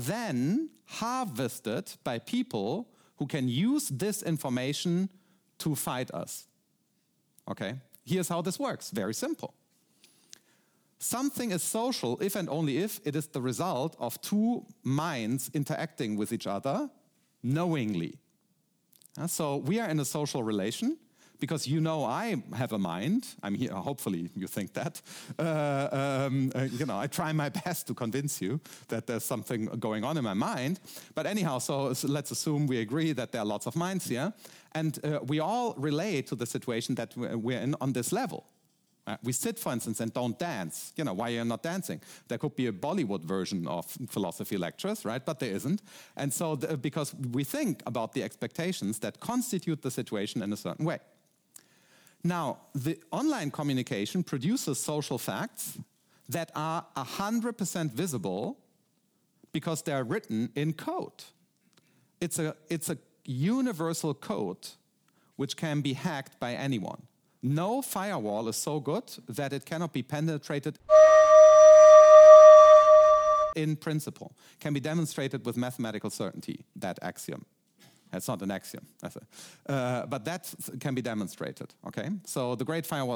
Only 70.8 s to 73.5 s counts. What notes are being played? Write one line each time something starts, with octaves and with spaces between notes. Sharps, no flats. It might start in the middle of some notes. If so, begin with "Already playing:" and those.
D#5 D6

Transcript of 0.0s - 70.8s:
then harvested by people who can use this information to fight us. Okay? Here's how this works very simple. Something is social if and only if it is the result of two minds interacting with each other knowingly. Uh, so we are in a social relation because you know I have a mind. I'm here. Hopefully, you think that. Uh, um, uh, you know, I try my best to convince you that there's something going on in my mind. But anyhow, so, so let's assume we agree that there are lots of minds here, and uh, we all relate to the situation that we're in on this level. Uh, we sit, for instance, and don't dance. You know, why you're not dancing? There could be a Bollywood version of philosophy lectures, right? But there isn't. And so, the, because we think about the expectations that constitute the situation in a certain way. Now, the online communication produces social facts that are 100% visible because they're written in code. It's a, it's a universal code which can be hacked by anyone. No firewall is so good that it cannot be penetrated